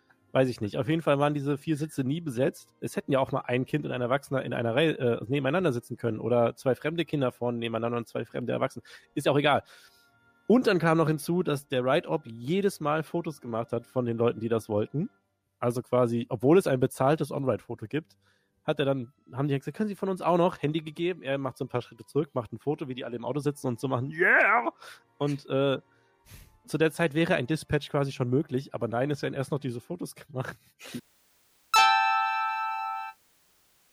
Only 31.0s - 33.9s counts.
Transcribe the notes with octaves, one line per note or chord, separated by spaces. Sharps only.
G5 A5 E6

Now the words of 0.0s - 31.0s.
weiß ich nicht. Auf jeden Fall waren diese vier Sitze nie besetzt. Es hätten ja auch mal ein Kind und ein Erwachsener in einer Reihe äh, nebeneinander sitzen können oder zwei fremde Kinder vorne nebeneinander und zwei fremde Erwachsene. Ist ja auch egal. Und dann kam noch hinzu, dass der Ride-Op jedes Mal Fotos gemacht hat von den Leuten, die das wollten. Also quasi, obwohl es ein bezahltes On-Ride-Foto gibt, hat er dann, haben die gesagt, können Sie von uns auch noch Handy gegeben? Er macht so ein paar Schritte zurück, macht ein Foto, wie die alle im Auto sitzen und so machen, yeah! Und äh, zu der Zeit wäre ein Dispatch quasi schon möglich, aber nein, es werden erst noch diese Fotos gemacht.